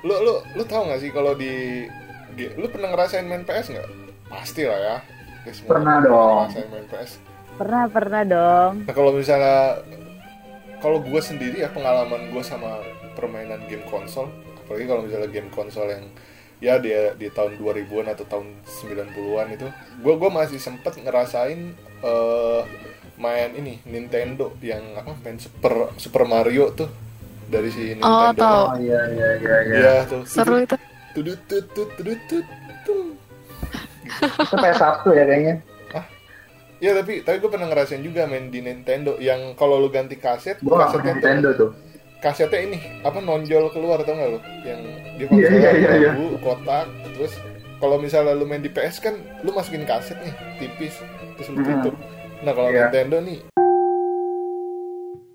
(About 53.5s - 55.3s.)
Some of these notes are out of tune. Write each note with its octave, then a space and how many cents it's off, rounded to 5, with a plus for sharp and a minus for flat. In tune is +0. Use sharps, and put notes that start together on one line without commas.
F4 +40 G5 +0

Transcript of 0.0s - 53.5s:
Lu lu lu tahu nggak sih kalau di lu pernah ngerasain main PS nggak? Pasti lah ya. Semua Pernah dong. Ngerasain main PS. Pernah, pernah dong. Nah, kalau misalnya kalau gue sendiri ya pengalaman gue sama permainan game konsol, apalagi kalau misalnya game konsol yang ya dia di tahun 2000-an atau tahun 90-an itu, gue gua masih sempet ngerasain eh, main ini Nintendo yang apa main Super Super Mario tuh dari si Oh, Nintendo. tahu. Oh iya iya iya iya. Iya tuh. Seru itu. Tudut tudut tut tung. Itu PS Sabtu ya kayaknya. Ya tapi tapi gue pernah ngerasain juga main di Nintendo yang kalau lu ganti kaset, Gue nggak kasetnya punya tuh Nintendo tuh. kasetnya ini apa nonjol keluar tau nggak lo yang dia Iya, iya, iya, iya. lagu, kotak terus kalau misalnya lu main di PS kan lu masukin kaset nih tipis terus lu tutup nah kalau Iya. Nintendo nih